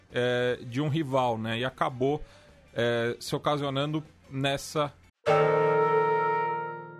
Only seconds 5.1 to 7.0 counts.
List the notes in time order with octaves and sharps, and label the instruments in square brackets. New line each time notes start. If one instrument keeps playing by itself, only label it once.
[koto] A#2 D#3 F3 [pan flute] A4 [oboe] A#4 [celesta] D5 D#5 G5